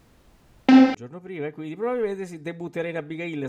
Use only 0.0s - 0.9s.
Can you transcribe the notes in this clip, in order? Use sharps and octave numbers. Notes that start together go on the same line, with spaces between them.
C4